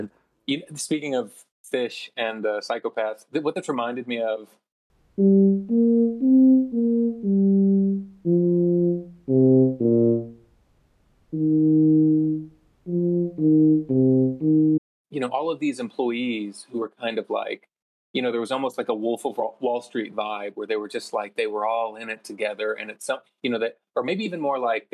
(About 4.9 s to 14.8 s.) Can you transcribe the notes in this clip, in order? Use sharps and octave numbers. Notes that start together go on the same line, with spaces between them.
G3
A#3
C4
A#3
G3
F3
C3
A#2
D#3
F3
D#3
C3
D#3